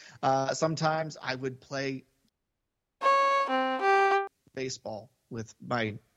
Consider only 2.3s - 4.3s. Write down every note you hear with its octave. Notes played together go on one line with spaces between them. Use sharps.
C#5
C4
G4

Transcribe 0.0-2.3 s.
Uh, sometimes I would play